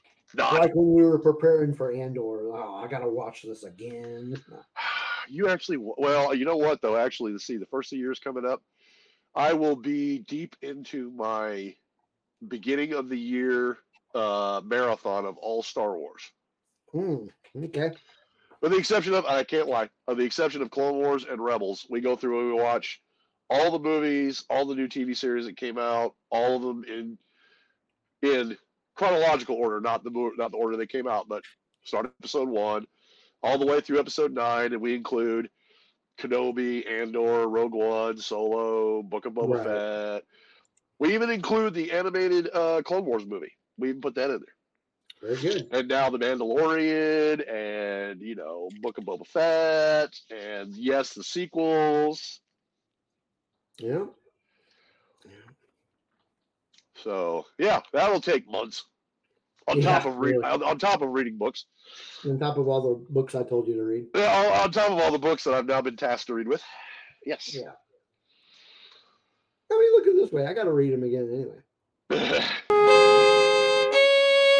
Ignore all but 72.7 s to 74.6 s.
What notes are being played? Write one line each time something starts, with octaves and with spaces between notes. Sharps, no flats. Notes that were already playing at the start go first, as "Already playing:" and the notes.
Already playing: G#4
C5
C#5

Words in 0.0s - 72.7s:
Not like when we were preparing for Andor. Oh, I gotta watch this again. you actually well, you know what though? Actually, to see the first of the year is coming up. I will be deep into my beginning of the year uh, marathon of all Star Wars. Hmm. Okay. With the exception of, I can't lie, of the exception of Clone Wars and Rebels, we go through and we watch all the movies, all the new TV series that came out, all of them in in chronological order, not the not the order they came out, but start episode one, all the way through episode nine, and we include Kenobi, Andor, Rogue One, Solo, Book of Boba Right. Fett. We even include the animated uh, Clone Wars movie. We even put that in there Very good. and now the Mandalorian, and you know, Book of Boba Fett, and yes, the sequels. Yeah. yeah. So yeah, that'll take months. On Yeah, top of reading, really. on, on top of reading books, On top of all the books I told you to read. Yeah, on, on top of all the books that I've now been tasked to read with. Yes. Yeah. I mean, look at it this way. I got to read them again anyway.